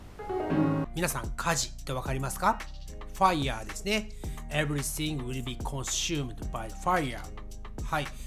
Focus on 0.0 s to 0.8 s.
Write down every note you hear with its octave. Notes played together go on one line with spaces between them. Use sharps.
G#4
F#4
D#4
G#2 D#3 C#4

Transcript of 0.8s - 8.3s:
皆さん火事ってわかりますか ?fire ですね。Everything will be consumed by fire. はい。